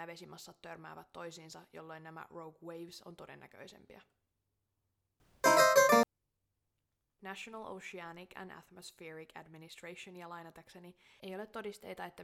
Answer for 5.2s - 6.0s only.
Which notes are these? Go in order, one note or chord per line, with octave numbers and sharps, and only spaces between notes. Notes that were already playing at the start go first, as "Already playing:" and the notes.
D#4 E4 C5
C5 D#5 E5
C5 C#5
A#3 D5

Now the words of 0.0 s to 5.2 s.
ja vesimassat törmäävät toisiinsa, jolloin nämä rogue waves on todennäköisempiä.